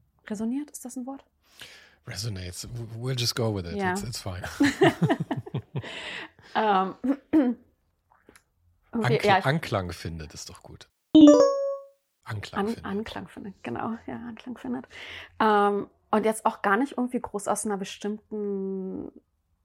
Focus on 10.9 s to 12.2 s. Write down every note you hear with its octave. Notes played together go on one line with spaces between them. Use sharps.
D#4
D4
D5
B4
C#5